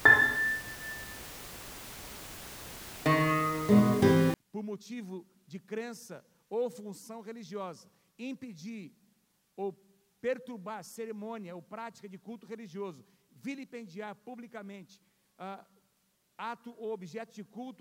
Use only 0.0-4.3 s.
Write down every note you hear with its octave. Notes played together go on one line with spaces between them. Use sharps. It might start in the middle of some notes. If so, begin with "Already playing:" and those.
A6
D#3
B2 G#3
E3 C4 G4